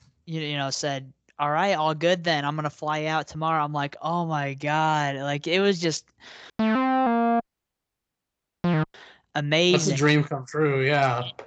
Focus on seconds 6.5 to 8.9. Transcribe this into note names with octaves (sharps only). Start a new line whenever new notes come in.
A3
C4
A#3
F3
D#3